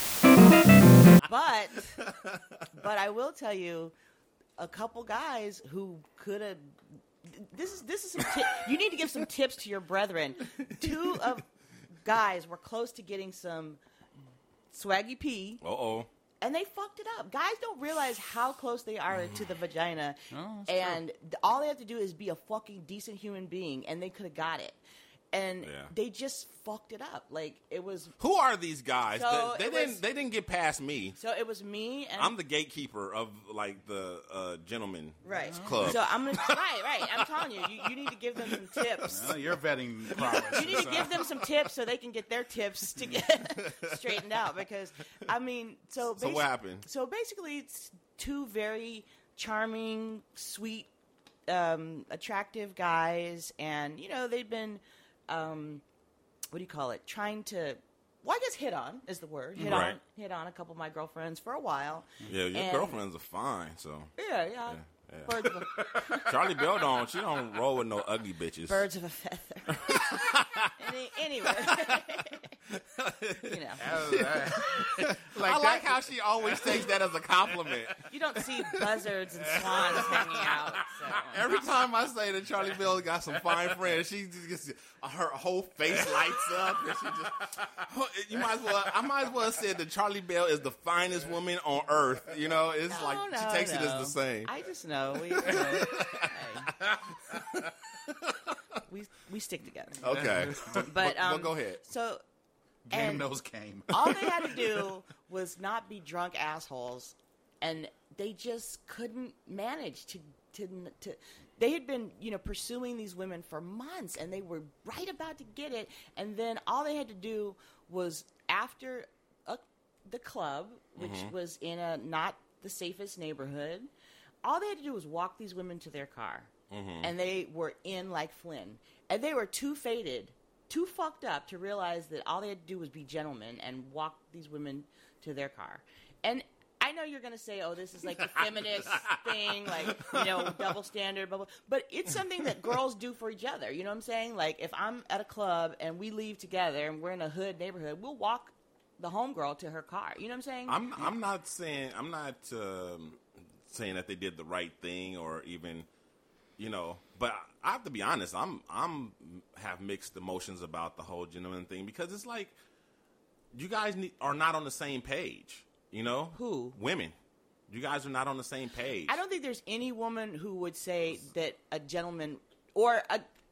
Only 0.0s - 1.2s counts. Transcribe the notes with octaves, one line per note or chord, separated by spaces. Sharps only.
B3 C4 E4 D5
F#3 G#3 A#3
E4 D#5 F5
C2 G2 E5
B2 F3 G3
F3 G3 A3 B3 F4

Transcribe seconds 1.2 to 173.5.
But but I will tell you, a couple guys who could have. This is this is some. Tip, you need to give some tips to your brethren. Two of guys were close to getting some swaggy pee, Uh oh. and they fucked it up. Guys don't realize how close they are to the vagina, Oh, that's and th- all they have to do is be a fucking decent human being, and they could have got it. And Yeah. they just fucked it up. Like it was Who are these guys? So they they didn't. was- They didn't get past me. So it was me and I'm the gatekeeper of like the uh, gentleman right club. So I'm gonna right, right. I'm telling you, you, you need to give them some tips. Well, your vetting prowess. You need is, to give them some tips so they can get their tips to get straightened out. Because I mean, so So what happened? So basically, it's two very charming, sweet, um, attractive guys, and you know they've been, um, what do you call it? Trying to. Well, I guess hit on is the word. Hit Right. on, hit on a couple of my girlfriends for a while. yeah, your And- girlfriends are fine. So Yeah, yeah. yeah. Birds, of a, Charlie Bell don't. She don't roll with no ugly bitches. birds of a feather. Any, anyway, you know, I like how she always takes that as a compliment. you don't see buzzards and swans hanging out. So. Every time I say that Charlie Bell got some fine friends, she just gets her whole face lights up, and she just. You might as well. I might as well have said that Charlie Bell is the finest woman on earth. You know, it's No, like no, she takes it as the same. I just know we. You know, hey. We we stick together. Okay, But Well, um, go ahead. So game knows game. all they had to do was not be drunk assholes, and they just couldn't manage to. To, to, they had been, you know, pursuing these women for months, and they were right about to get it. And then all they had to do was after a, the club, which was in a not the safest neighborhood, all they had to do was walk these women to their car, and they were in like Flynn, and they were too faded too fucked up to realize that all they had to do was be gentlemen and walk these women to their car. And I know you're going to say, "Oh, this is like a feminist thing, like you know, double standard." Blah, blah. But it's something that girls do for each other. You know what I'm saying? Like if I'm at a club and we leave together and we're in a hood neighborhood, we'll walk the homegirl to her car. You know what I'm saying? I'm I'm not saying I'm not um, saying that they did the right thing or even you know, but I have to be honest. I'm I'm have mixed emotions about the whole gentleman thing because it's like you guys need, are not on the same page. You know Who? Women. You guys are not on the same page. I don't think there's any woman who would say that a gentleman or a